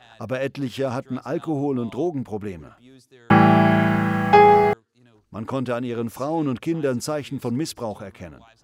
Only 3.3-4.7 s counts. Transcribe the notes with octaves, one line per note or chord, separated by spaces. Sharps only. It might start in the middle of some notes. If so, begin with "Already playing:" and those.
Already playing: A2 E3 G3
G#4 G#5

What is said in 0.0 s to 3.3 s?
aber etliche hatten Alkohol- und Drogenprobleme.